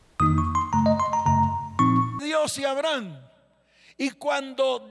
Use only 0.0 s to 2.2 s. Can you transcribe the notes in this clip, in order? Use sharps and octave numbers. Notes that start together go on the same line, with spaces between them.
F2 D#3 A#3 D#4 D#6
C#6
C6
F#2 C#3 A3 A#5
D#5
C6
A#5
F#2 C#3 A3 A#5
A#2 F3 C4 D#4 C#6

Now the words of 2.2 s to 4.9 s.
Dios y Abraham. Y cuando